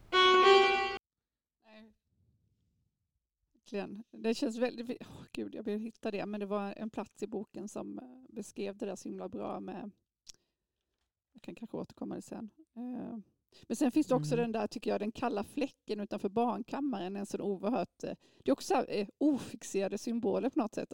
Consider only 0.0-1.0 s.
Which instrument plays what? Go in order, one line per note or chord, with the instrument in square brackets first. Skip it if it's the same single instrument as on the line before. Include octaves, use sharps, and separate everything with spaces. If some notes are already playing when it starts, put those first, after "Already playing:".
[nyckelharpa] F#4
G4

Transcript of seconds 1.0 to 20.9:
Nej. Verkligen. Det känns väldigt... Oh, gud, jag vill hitta det. Men det var en plats i boken som eh, beskrev det där så himla bra med... Jag kan kanske återkomma det sen. Eh, Men sen finns det också Mm. den där, tycker jag, den kalla fläcken utanför barnkammaren. En sån oerhört... eh, Det är också här, ofixerade symboler på något sätt.